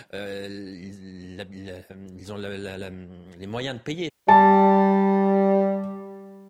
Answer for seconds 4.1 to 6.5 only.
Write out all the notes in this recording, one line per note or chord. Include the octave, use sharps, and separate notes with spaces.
G3 A5